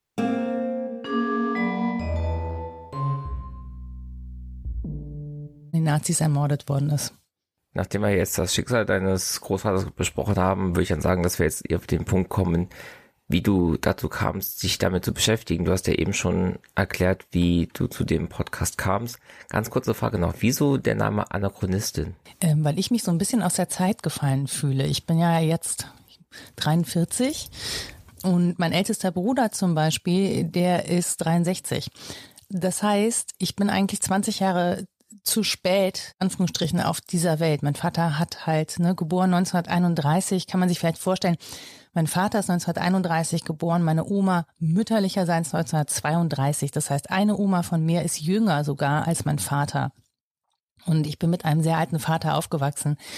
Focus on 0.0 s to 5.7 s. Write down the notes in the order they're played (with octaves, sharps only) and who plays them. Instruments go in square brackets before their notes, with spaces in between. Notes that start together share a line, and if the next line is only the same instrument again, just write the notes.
[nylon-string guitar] A#3 C4
[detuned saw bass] A#3 [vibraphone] C#4 G#4 D6
[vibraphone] F#3 D5 B5
[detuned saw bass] E2 [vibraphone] D5 D#5
[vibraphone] B4 A5
[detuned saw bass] C#3 [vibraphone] C6
[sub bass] B1
A1
D3